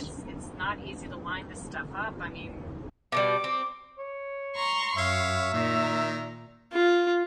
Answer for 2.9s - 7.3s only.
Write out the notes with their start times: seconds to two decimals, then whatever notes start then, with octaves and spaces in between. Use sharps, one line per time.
3.12 B2 F#3 G3 D6
3.44 C4
3.98 C#5
4.56 A#5 C6 C#6
4.98 F#2 C#5 E5 F5
5.54 A#2 D#3 A#5
6.73 F4